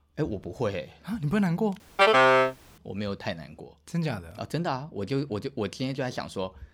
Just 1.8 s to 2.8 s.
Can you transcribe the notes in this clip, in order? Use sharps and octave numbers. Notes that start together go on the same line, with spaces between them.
G3
A3
C3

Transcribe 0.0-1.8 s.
哎，我不会啊，你不会难过？